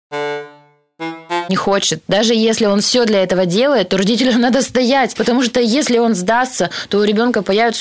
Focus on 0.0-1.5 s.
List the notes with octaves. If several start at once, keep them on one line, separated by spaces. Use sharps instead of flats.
D3
E3
F3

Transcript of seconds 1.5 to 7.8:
не хочет. Даже если он все для этого делает, то родителю надо стоять, потому что если он сдастся, то у ребенка появится